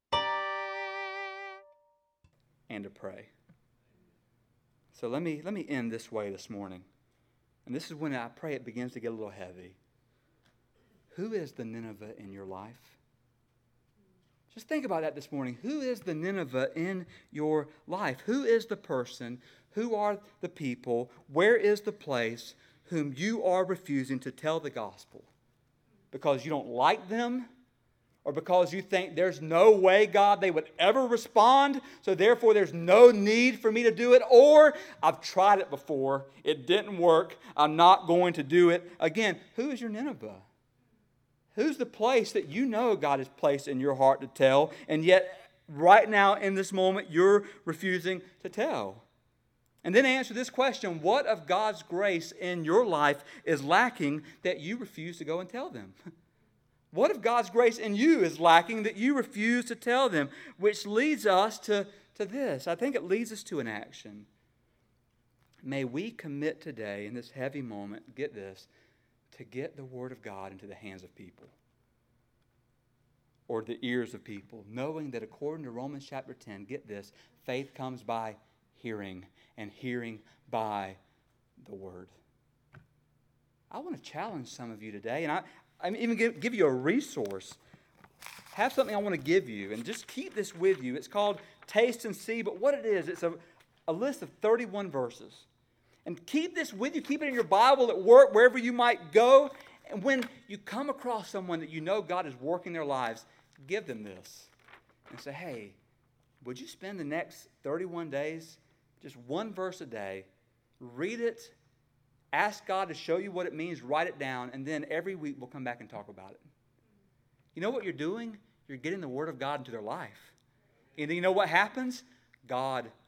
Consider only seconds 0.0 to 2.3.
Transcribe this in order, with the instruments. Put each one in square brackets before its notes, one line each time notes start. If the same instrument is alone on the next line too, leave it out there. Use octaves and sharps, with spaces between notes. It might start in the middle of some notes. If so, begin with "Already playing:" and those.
[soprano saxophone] G4 [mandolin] D5 [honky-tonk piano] A#5